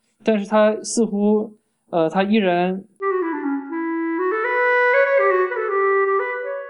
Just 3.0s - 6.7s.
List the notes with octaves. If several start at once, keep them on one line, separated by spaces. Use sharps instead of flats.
G4
F#4
E4
D4
C#4
E4
F#4
A4
B4
C#5
C#5
G4
F#4
B4
A4
G4
G4
B4
C#5